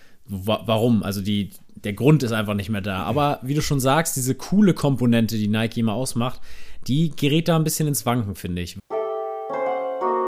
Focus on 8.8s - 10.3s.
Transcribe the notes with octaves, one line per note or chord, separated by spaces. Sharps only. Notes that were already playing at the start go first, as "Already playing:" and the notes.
G4 A4 E5 G5
C#4 C5
F#5
A#3 F#4 D#5